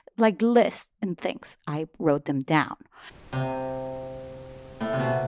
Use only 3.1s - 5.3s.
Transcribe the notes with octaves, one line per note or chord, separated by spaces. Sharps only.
C3
A2
C3
B2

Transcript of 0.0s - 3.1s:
like lists and things, I wrote them down.